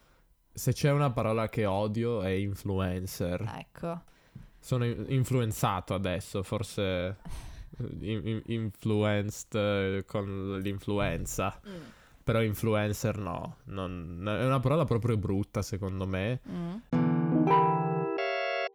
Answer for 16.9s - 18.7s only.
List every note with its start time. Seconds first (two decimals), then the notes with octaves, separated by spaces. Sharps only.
16.93 B2 D3 E3 B3
17.32 B3 D#4
17.47 E4 G4 A#4 G5 B5
18.18 C#5 E5 F5